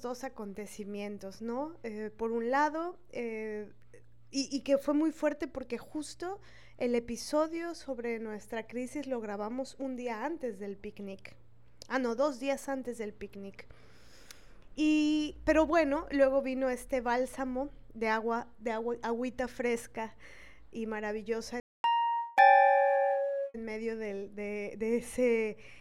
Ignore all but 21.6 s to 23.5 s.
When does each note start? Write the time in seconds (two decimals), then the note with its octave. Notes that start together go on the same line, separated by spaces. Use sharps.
21.84 A#5
22.38 C#5 G5 G#5 A6